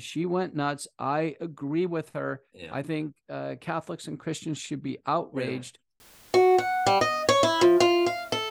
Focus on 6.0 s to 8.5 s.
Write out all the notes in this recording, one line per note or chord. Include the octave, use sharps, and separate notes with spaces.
F#4
F#5
G3
D#5
C#5
E4
F3
F4
F5
A4